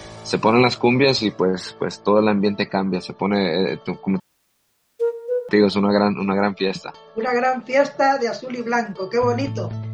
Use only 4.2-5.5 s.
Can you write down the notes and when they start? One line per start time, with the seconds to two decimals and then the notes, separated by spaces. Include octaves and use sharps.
5.00 A#4
5.28 B4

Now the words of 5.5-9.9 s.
te digo, es una gran, una gran fiesta. Una gran fiesta de azul y blanco, qué bonito.